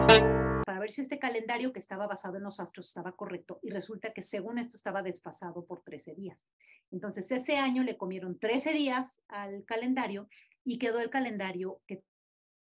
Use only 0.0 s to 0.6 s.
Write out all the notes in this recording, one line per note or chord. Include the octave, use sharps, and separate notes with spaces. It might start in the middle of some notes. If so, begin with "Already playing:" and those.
Already playing: C2
A3